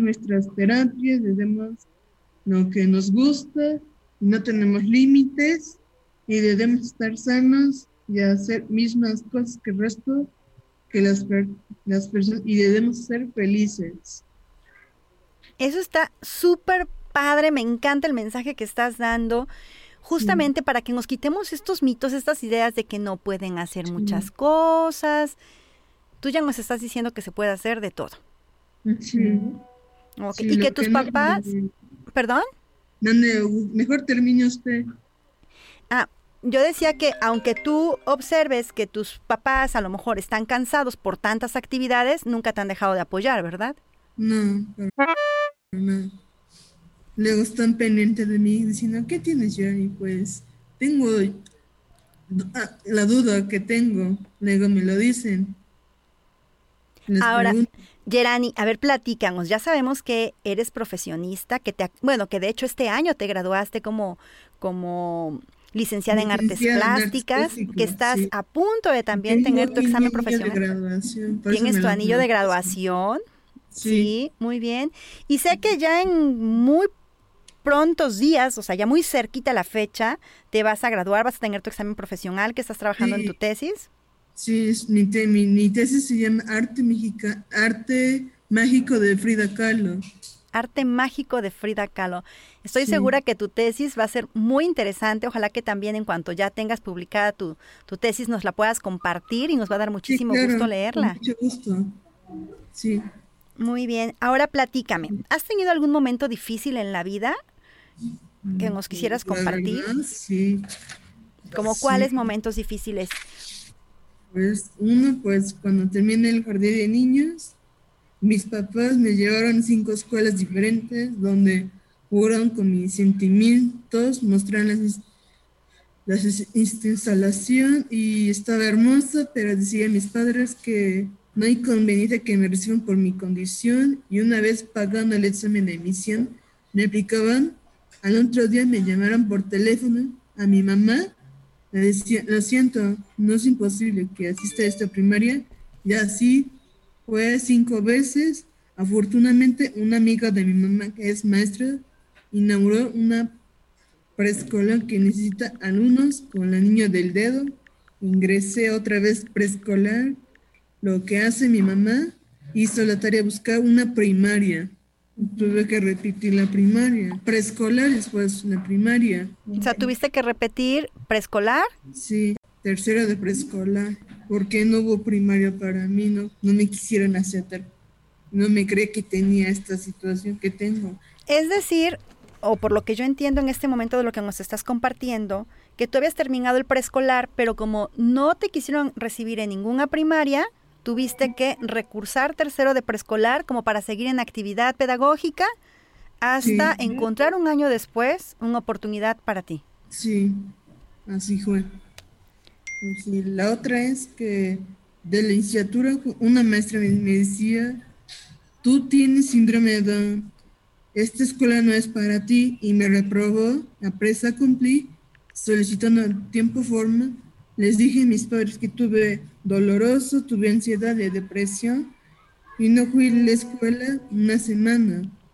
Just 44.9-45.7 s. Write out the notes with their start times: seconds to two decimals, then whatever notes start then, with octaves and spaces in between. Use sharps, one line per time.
44.98 C#4
45.06 E4
45.15 D5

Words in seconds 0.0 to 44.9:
nuestras terapias, debemos lo que nos gusta, no tenemos límites y debemos estar sanos y hacer mismas cosas que el resto que las, las personas y debemos ser felices. Eso está súper padre, me encanta el mensaje que estás dando, justamente para que nos quitemos estos mitos, estas ideas de que no pueden hacer muchas cosas. Tú ya nos estás diciendo que se puede hacer de todo. Sí. y que tus papás, perdón. mejor termine usted. Ah, yo decía que aunque tú observes que tus papás a lo mejor están cansados por tantas actividades, nunca te han dejado de apoyar, ¿verdad? No, para